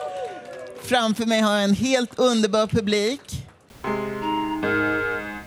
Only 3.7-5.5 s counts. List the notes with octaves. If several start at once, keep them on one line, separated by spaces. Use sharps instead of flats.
C3 G#3
D#4 A#5
G#2 A#4